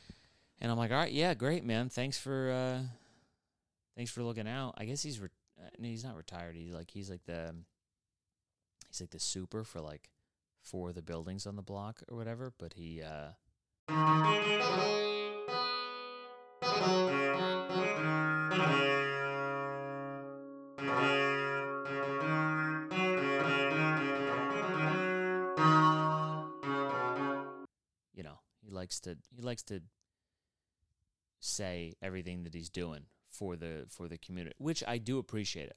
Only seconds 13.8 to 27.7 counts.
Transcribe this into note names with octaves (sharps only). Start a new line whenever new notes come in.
D#3
D#3
G#3
G#3
B3
F#3
G#3
B3
B3
G#3
F#3
C#3
F#3
F#3
G#3
D#3
F#3
D#3
C#3
C#3
B2
C#3
C#3
C#3
D#3
F#3
C#3
D#3
C#3
D#3
C#3
C#3
B2
C#3
G#3
F#3
D#3
F#3
D#3
C#3
B2
C#3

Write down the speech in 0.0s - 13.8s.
And I'm like, "All right, yeah, great, man. Thanks for uh thanks for looking out." I guess he's re- uh, he's not retired. He's like he's like the he's like the super for like for the buildings on the block or whatever, but he uh